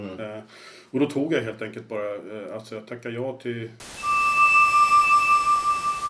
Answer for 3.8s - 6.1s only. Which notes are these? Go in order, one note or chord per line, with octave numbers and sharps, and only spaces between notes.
D6 E7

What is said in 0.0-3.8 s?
Eh, och då tog jag helt enkelt bara, eh, alltså jag tackade ja till